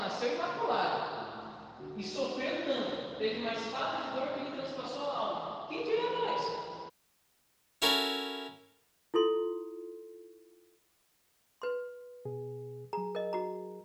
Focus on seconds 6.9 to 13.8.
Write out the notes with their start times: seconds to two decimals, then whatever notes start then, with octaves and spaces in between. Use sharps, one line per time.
7.82 C#4 E4 F#4 A4 A#4
9.14 E4 F4 A4 C6
11.62 B4 C6
12.25 B2 G#4
12.93 F#3 G#4 A#5
13.15 A#4 D#5
13.33 F#4 A#5